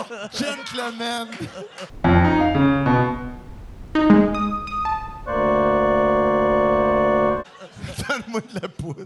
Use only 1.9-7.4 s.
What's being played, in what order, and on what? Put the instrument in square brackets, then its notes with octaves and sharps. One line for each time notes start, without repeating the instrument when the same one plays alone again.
[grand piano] F2
D#4
F5
C#3
B2
[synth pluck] D#4
G#3
D#6
D#6
A5
[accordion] D2 A#3 C5 D5 C#6 F#6